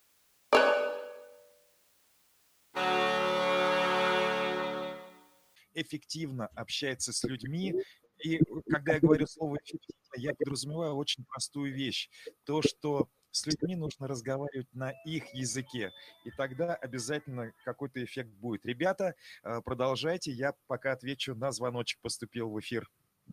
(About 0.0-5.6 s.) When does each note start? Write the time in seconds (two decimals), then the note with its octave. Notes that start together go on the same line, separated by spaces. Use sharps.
0.53 B4 C#5 D5
2.76 D2 F#3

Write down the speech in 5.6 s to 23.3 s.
эффективно общаться с людьми. И когда я говорю слово «эффективно», я подразумеваю очень простую вещь. То, что с людьми нужно разговаривать на их языке, и тогда обязательно какой-то эффект будет. Ребята, э, продолжайте, я пока отвечу на звоночек, поступил в эфир.